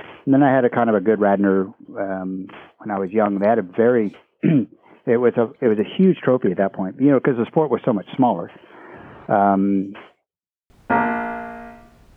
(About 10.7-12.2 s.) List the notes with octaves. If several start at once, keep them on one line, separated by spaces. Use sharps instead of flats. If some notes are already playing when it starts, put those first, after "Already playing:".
A#1 A#3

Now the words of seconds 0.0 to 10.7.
and then I had a kind of a good Radnor um, when I was young. They had a very it was a it was a huge trophy at that point. You know, because the sport was so much smaller. Um,